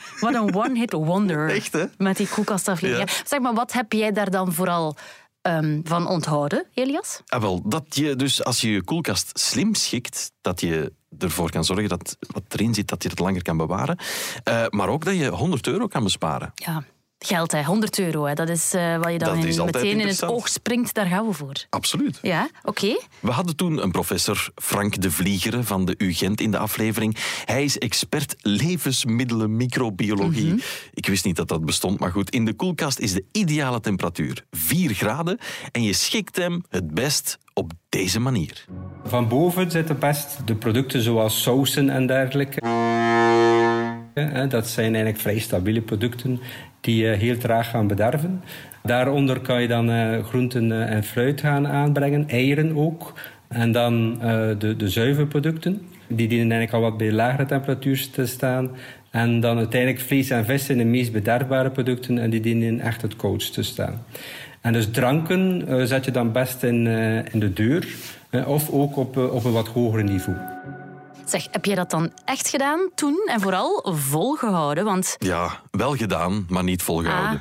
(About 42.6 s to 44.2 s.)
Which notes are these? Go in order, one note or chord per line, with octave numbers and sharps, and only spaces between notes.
A#2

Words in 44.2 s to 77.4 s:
hè. Dat zijn eigenlijk vrij stabiele producten die heel traag gaan bederven. Daaronder kan je dan eh, groenten eh, en fruit gaan aanbrengen, eieren ook. En dan eh, de, de zuivelproducten. Die dienen eigenlijk al wat bij lagere temperatuur te staan. En dan uiteindelijk vlees en vis zijn de meest bederfbare producten en die dienen echt het koudst te staan. En dus dranken eh, zet je dan best in, eh, in de deur. of ook op, op een wat hoger niveau. Zeg, heb jij dat dan echt gedaan toen? En vooral volgehouden? Want Ja, wel gedaan, maar niet volgehouden.